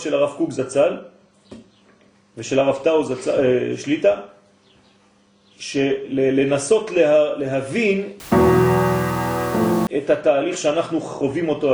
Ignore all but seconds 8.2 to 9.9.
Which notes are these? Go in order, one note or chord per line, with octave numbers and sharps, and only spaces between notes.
E2 B2 F#3
A2 F3 A3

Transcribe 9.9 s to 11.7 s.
את התהליך שאנחנו חווים אותו